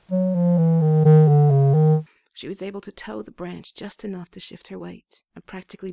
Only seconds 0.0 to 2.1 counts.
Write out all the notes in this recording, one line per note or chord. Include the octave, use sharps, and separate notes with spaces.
F#3
F3
E3
D#3
D#3
D3
C#3
D#3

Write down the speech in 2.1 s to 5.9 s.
she was able to toe the branch just enough to shift her weight and practically